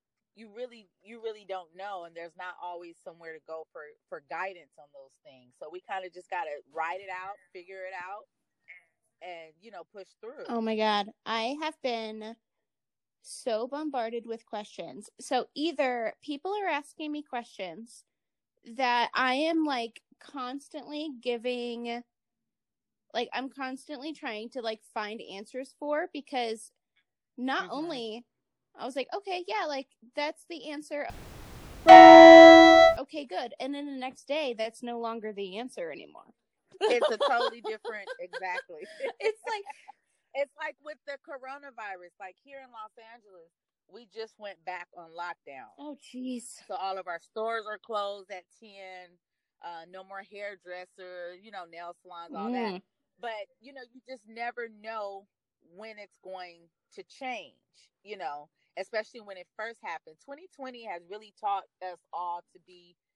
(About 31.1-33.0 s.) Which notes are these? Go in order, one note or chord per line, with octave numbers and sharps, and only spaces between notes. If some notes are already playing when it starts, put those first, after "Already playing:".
E4 F#4 E5 A#5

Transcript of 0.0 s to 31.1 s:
you really you really don't know and there's not always somewhere to go for for guidance on those things. So we kind of just got to write it out, figure it out and you know, push through. Oh my god, I have been so bombarded with questions. So either people are asking me questions that I am like constantly giving like I'm constantly trying to like find answers for because not mm-hmm. only I was like, okay, yeah, like that's the answer.